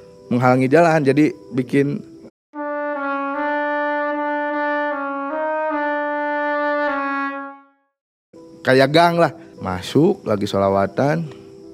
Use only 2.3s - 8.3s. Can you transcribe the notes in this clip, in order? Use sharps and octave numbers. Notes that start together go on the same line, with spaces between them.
D4
C#4
D4
D4
D4
C#4
D#4
D4
C#4